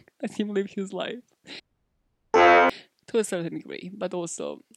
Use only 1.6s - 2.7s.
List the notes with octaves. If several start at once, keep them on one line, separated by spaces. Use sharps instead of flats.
F2 A4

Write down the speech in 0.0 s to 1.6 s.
let him live his life